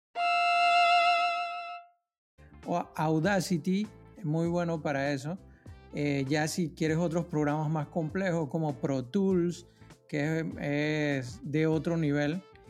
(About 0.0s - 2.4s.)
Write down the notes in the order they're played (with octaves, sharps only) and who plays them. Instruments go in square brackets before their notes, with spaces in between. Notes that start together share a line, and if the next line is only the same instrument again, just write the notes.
[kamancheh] F5 E6